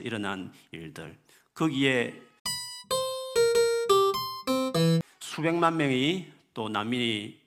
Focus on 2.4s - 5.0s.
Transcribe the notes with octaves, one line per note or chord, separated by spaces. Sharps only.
B5
C5
A#4
A#4
G4
C6
C4
E3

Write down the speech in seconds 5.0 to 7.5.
수백만 명이 또 난민이